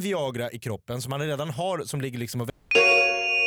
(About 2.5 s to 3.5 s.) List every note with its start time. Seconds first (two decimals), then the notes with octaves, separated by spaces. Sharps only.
2.71 D#7
2.75 F#4 A#4 C#5 F5 F7